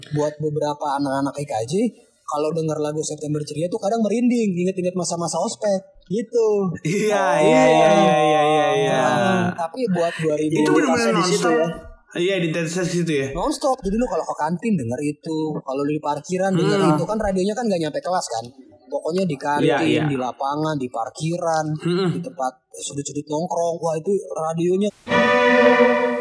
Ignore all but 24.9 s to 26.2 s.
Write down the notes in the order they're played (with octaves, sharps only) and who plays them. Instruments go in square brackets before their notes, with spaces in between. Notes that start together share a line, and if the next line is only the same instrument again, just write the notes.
[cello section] B3 B4 D5